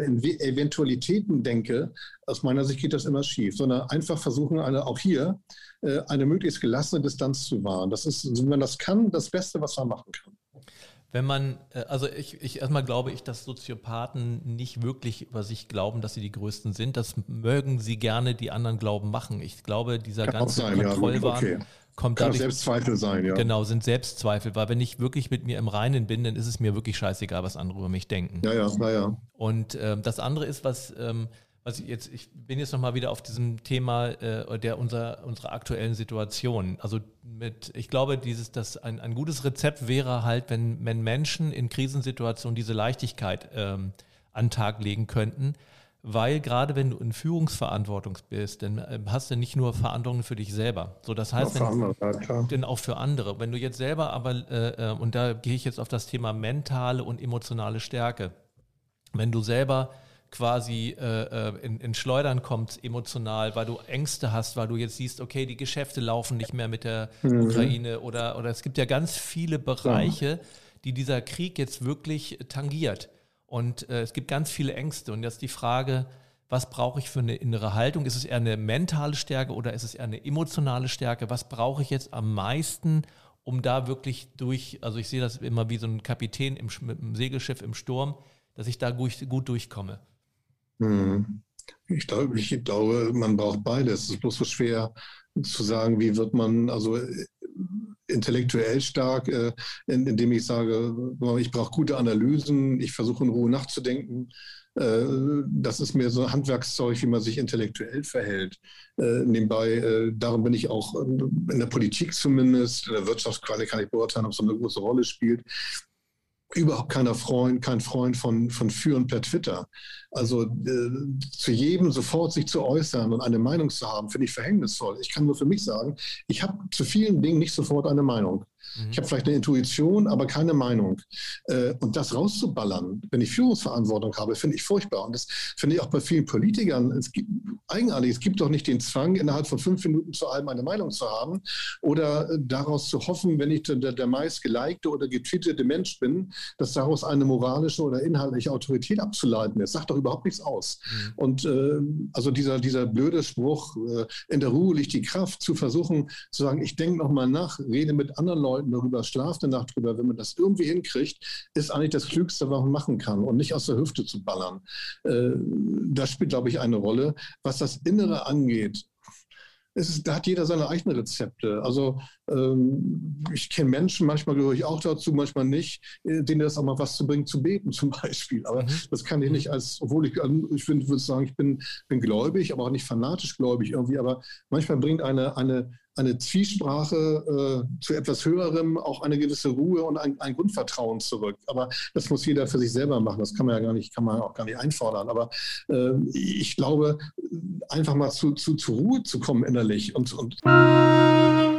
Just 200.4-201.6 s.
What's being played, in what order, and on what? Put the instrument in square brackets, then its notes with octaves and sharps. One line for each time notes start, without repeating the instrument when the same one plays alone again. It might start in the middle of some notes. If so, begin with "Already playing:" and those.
[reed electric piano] C3 [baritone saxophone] D#4 [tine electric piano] F4 E6 F6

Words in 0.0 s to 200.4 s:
in Eventualitäten denke, aus meiner Sicht geht das immer schief, sondern einfach versuchen, eine, auch hier äh, eine möglichst gelassene Distanz zu wahren. Das ist, wenn man das kann, das Beste, was man machen kann. Wenn man, äh, also ich, ich erstmal glaube ich, dass Soziopathen nicht wirklich über sich glauben, dass sie die Größten sind. Das mögen sie gerne die anderen glauben machen. Ich glaube, dieser Kann ganze sein, Kontrollwahn ja, okay. Kommt Kann dadurch, Selbstzweifel sein, ja. Genau, sind Selbstzweifel, weil wenn ich wirklich mit mir im Reinen bin, dann ist es mir wirklich scheißegal, was andere über mich denken. Ja, ja, naja. Und ähm, das andere ist, was ähm, also jetzt, ich bin jetzt nochmal wieder auf diesem Thema äh, der unserer, unserer aktuellen Situation. Also mit, ich glaube, dieses, das ein, ein gutes Rezept wäre halt, wenn, wenn Menschen in Krisensituationen diese Leichtigkeit ähm, an den Tag legen könnten. Weil gerade wenn du in Führungsverantwortung bist, dann äh, hast du nicht nur Verantwortung für dich selber. So, das heißt, wenn, andere, ja, denn auch für andere. Wenn du jetzt selber aber, äh, äh, und da gehe ich jetzt auf das Thema mentale und emotionale Stärke. Wenn du selber quasi äh, äh, in, in Schleudern kommt emotional, weil du Ängste hast, weil du jetzt siehst, okay, die Geschäfte laufen nicht mehr mit der mhm. Ukraine oder, oder es gibt ja ganz viele Bereiche, die dieser Krieg jetzt wirklich tangiert. Und äh, es gibt ganz viele Ängste. Und jetzt die Frage, was brauche ich für eine innere Haltung? Ist es eher eine mentale Stärke oder ist es eher eine emotionale Stärke? Was brauche ich jetzt am meisten, um da wirklich durch, also ich sehe das immer wie so ein Kapitän im, einem Segelschiff im Sturm, dass ich da gut, gut durchkomme? Hm. Ich glaube, ich glaube, man braucht beides. Es ist bloß so schwer zu sagen, wie wird man, also äh, intellektuell stark, äh, indem ich sage, ich brauche gute Analysen, ich versuche in Ruhe nachzudenken. Äh, das ist mir so Handwerkszeug, wie man sich intellektuell verhält. nebenbei, darum bin ich auch in der Politik zumindest, in der Wirtschaftsqualität kann ich beurteilen, ob es eine große Rolle spielt überhaupt keiner Freund, kein Freund von, von Führen per Twitter. Also äh, zu jedem sofort sich zu äußern und eine Meinung zu haben, finde ich verhängnisvoll. Ich kann nur für mich sagen, ich habe zu vielen Dingen nicht sofort eine Meinung. Mhm. Ich habe vielleicht eine Intuition, aber keine Meinung. Äh, und das rauszuballern, wenn ich Führungsverantwortung habe, finde ich furchtbar. Und das finde ich auch bei vielen Politikern es gibt, eigenartig. Es gibt doch nicht den Zwang, innerhalb von fünf Minuten zu allem eine Meinung zu haben oder äh, daraus zu hoffen, wenn ich der, der meist gelikte oder getweetete Mensch bin, dass daraus eine moralische oder inhaltliche Autorität abzuleiten ist. Sagt doch überhaupt nichts aus. Mhm. Und äh, also dieser, dieser blöde Spruch, äh, in der Ruhe liegt die Kraft, zu versuchen zu sagen, ich denke nochmal nach, rede mit anderen Leuten, Leuten darüber, schlaft eine Nacht drüber, wenn man das irgendwie hinkriegt, ist eigentlich das Klügste, was man machen kann und nicht aus der Hüfte zu ballern. Äh, das spielt, glaube ich, eine Rolle. Was das Innere angeht, ist, da hat jeder seine eigenen Rezepte. Also ähm, ich kenne Menschen, manchmal gehöre ich auch dazu, manchmal nicht, äh, denen das auch mal was zu bringen, zu beten zum Beispiel. Aber mhm. das kann ich nicht als, obwohl ich, ich würde sagen, ich bin, bin gläubig, aber auch nicht fanatisch gläubig irgendwie. Aber manchmal bringt eine, eine eine Zwiesprache äh, zu etwas Höherem auch eine gewisse Ruhe und ein, ein, Grundvertrauen zurück. Aber das muss jeder für sich selber machen. Das kann man ja gar nicht, kann man auch gar nicht einfordern. Aber äh, ich glaube, einfach mal zu, zu, zur Ruhe zu kommen innerlich und, und